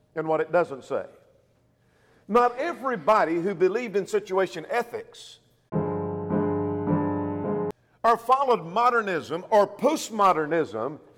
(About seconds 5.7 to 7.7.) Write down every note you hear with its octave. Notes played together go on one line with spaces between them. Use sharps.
G2 D3 F3 G#3
G2 D3 F3 G#3
G2 D3 F3 G#3
G2 D3 F3 G#3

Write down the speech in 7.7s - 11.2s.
or followed modernism or postmodernism